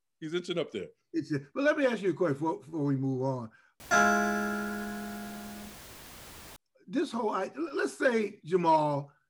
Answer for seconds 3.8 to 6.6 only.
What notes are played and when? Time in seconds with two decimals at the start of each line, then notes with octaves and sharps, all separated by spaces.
3.91 G#3 E4 F4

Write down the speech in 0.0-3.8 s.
He's inching up there. It's but let me ask you a question before, before we move on.